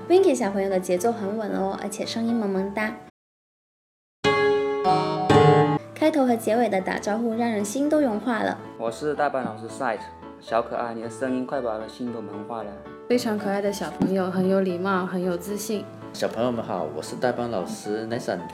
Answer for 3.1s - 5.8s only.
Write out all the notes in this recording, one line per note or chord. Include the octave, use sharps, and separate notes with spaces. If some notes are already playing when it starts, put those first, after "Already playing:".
C#4 G#4
D#3 F#3
D3 D#3 G#4 A5